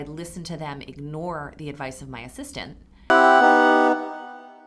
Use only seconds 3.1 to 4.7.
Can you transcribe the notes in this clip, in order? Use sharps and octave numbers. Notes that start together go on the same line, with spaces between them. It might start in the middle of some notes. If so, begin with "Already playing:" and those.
Already playing: C4 E4 G4 F#5
B3 D#4 G4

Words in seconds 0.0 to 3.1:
listened to them ignore the advice of my assistant,